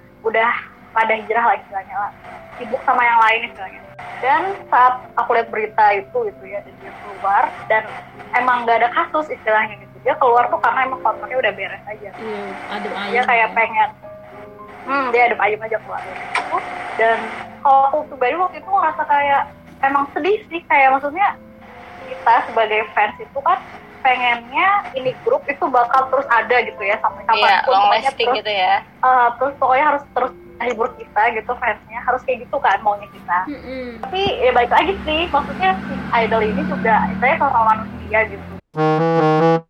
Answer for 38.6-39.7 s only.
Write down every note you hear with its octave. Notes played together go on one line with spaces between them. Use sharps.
D#3
E3
D#3
E3